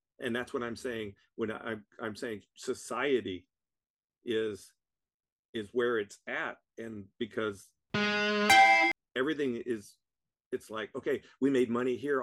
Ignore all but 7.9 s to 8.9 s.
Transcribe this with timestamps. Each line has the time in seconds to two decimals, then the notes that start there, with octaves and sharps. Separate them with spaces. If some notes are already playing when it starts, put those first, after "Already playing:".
7.95 G#3
8.50 E4 G5 C7